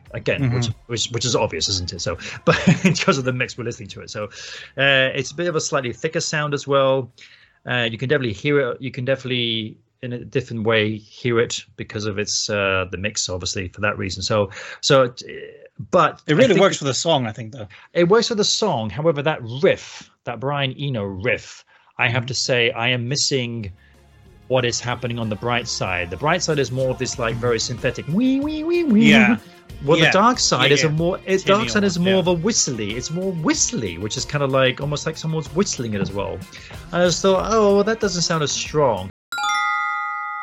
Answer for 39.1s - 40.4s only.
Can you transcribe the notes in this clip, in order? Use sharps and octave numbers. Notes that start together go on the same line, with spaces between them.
F6
G#5
D#6
C7
B6